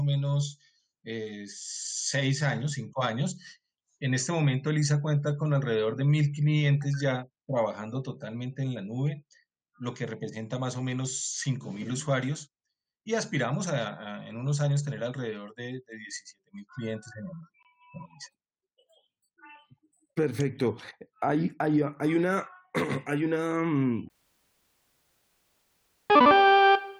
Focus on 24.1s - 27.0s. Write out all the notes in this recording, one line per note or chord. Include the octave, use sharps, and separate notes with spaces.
G#4
D4
B3
D4
G4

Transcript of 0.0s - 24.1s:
menos eh, seis años, cinco años. En este momento Elisa cuenta con alrededor de mil clientes ya trabajando totalmente en la nube, lo que representa más o menos cinco mil usuarios y aspiramos a, en unos años tener alrededor de, de 17 mil clientes en nube. Perfecto. Hay, hay, hay una, hay una mm,